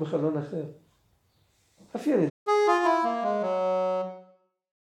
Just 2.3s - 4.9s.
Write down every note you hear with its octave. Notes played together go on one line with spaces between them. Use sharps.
G#4
F4
E4
A#3
G#3
F#3